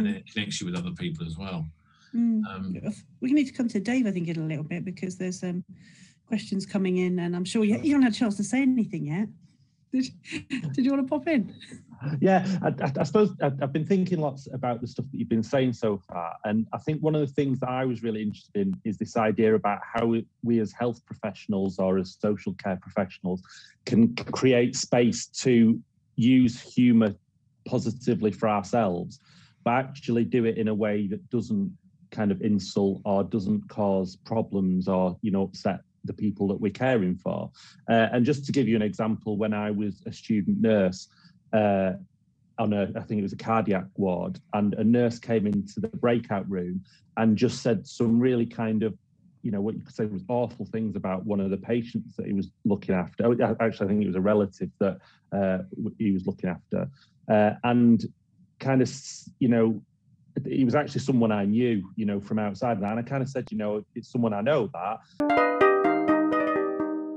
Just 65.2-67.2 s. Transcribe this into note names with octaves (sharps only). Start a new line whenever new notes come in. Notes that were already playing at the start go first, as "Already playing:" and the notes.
Already playing: D4
F5
B4 D#5
G4 D#5
D#4 F5
D#4 D#5
B4 D#5
D5
D#5
G4
D#4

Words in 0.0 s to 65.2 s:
and it connects you with other people as well. Mm. Um, we need to come to Dave, I think, in a little bit because there's um, questions coming in, and I'm sure you, you haven't had a chance to say anything yet. Did, did you want to pop in? Yeah, I, I, suppose I've been thinking lots about the stuff that you've been saying so far. And I think one of the things that I was really interested in is this idea about how we, we as health professionals or as social care professionals can create space to use humour positively for ourselves, but actually do it in a way that doesn't kind of insult or doesn't cause problems or, you know, upset the people that we're caring for. Uh, and just to give you an example, when I was a student nurse uh, on a, I think it was a cardiac ward, and a nurse came into the breakout room and just said some really kind of, you know, what you could say was awful things about one of the patients that he was looking after. Oh, actually, I think it was a relative that uh, he was looking after, uh, and kind of, you know, he was actually someone I knew, you know, from outside. And I kind of said, you know, it's someone I know that.